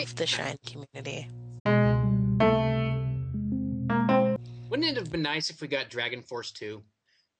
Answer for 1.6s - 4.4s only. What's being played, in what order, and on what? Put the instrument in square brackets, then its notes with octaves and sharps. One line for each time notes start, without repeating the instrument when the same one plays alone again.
[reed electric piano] B2 [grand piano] G#3
[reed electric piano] C#2
G3
C#2
[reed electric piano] C3 [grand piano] A3
[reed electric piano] C3
C3
C3
E2
G#3
C4
B2
[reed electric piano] G#3 [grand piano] A#3
[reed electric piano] G#3 [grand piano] C4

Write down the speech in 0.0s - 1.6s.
the Shine community.